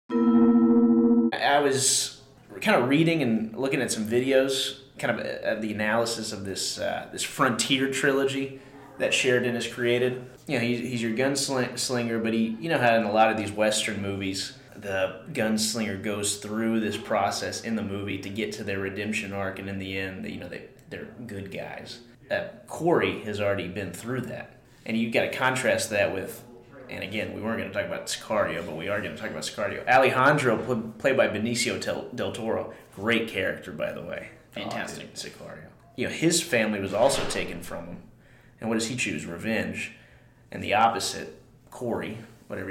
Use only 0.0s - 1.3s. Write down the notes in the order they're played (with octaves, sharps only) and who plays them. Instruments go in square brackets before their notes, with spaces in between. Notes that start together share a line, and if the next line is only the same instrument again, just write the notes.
[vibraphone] A#3 B3 E4 A#4